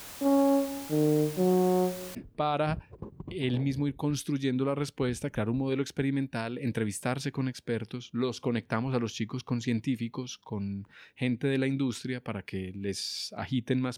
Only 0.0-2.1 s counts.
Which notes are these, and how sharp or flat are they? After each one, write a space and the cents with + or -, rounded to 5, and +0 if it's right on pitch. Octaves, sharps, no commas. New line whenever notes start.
C#4 +0
D#3 -45
F#3 -20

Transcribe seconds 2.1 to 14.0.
para él mismo ir construyendo la respuesta, crear un modelo experimental, entrevistarse con expertos, los conectamos a los chicos con científicos, con gente de la industria para que les agiten más